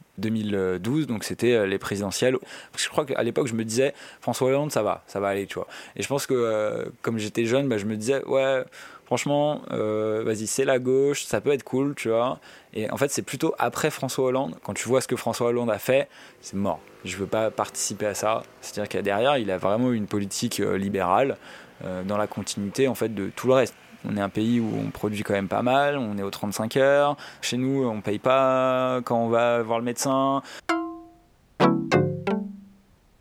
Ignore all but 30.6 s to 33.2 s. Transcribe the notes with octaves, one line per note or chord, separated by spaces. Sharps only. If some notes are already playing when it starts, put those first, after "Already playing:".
E4 F5 C6
D3 F#3 A3 B3 C#4 E4
G#2 D3 F3 F#4 C5
G3 A3